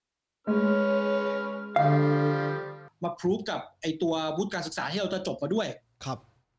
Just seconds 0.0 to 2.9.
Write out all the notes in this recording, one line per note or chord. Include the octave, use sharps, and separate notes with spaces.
G#3 C#4 B4 C#5 F6
D3 F3 G3 F5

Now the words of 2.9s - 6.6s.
มาพรูฟกับไอตัววุฒิการศึกษาที่เราจะจบมาด้วยครับ